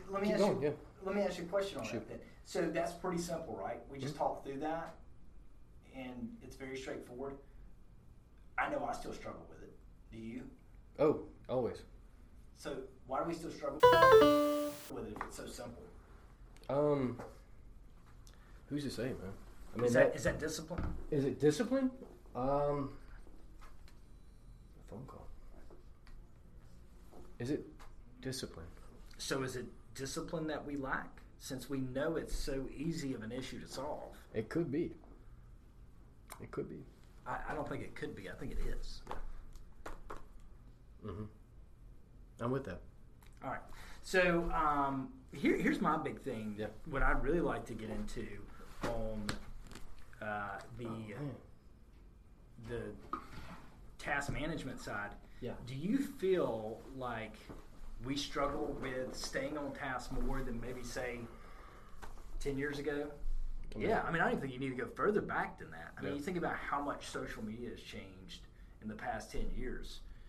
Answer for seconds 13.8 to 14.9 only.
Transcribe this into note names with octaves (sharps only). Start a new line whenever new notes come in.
B4
E4
C5
A4
D4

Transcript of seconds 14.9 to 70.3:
with it if it's so simple? Um. Who's to say, man? I mean, Is that is that discipline? Is it discipline? Um, phone call. Is it discipline? So is it discipline that we lack? Since we know it's so easy of an issue to solve, It could be. It could be. I, I don't think it could be. I think it is. Mm-hmm. I'm with that. All right. So um, here, here's my big thing. Yeah. What I'd really like to get into on uh, the the task management side. Yeah. Do you feel like we struggle with staying on task more than maybe say ten years ago? mean- yeah, I mean, I don't think you need to go further back than that. I mean, Yeah. you think about how much social media has changed in the past ten years.